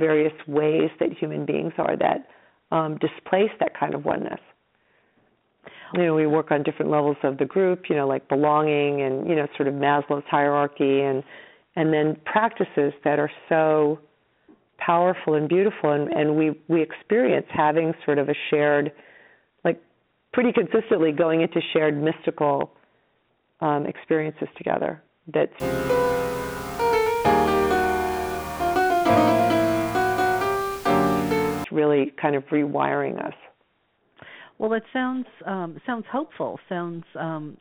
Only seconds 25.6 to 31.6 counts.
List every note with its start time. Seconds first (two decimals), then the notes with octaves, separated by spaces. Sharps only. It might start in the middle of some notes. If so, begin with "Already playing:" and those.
Already playing: C#2 C3 F3 G#3
25.89 B4
26.79 A#4
26.93 A4
27.06 A#4
27.25 D#2 D#3 G3 A#3 G#4
27.48 G4
27.71 F#4
28.60 F4
28.76 F#4
28.90 F4
29.05 A2 F3 A#3 E4
29.17 D#4
29.27 E4
29.39 F4
29.50 E4
29.95 F#4
30.18 F#4
30.41 G4
30.85 F#2 D3 F#3 A#3 G4
31.31 A4